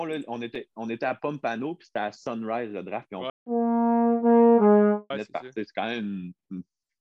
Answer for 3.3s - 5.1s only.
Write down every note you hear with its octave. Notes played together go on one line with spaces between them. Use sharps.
A#3
A#3
G#3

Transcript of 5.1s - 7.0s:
venait de c'est partir. C'est quand même une- une